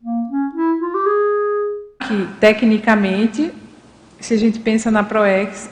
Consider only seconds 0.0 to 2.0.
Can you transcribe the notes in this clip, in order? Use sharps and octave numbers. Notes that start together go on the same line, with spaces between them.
A#3
C#4
E4
F4
G4
G#4